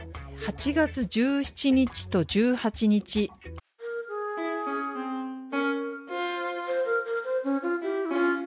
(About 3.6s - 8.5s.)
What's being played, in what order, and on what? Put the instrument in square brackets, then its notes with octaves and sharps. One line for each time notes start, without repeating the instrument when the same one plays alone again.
[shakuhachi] A#4
G#4
[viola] E4
C#4
C4
[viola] C#4 [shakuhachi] A#4
[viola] F4 [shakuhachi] C5
[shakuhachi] C5
A#4
A#4
C5
C#4
F4
[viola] E4 [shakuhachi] G4
[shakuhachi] E4
[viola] C#4 [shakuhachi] F4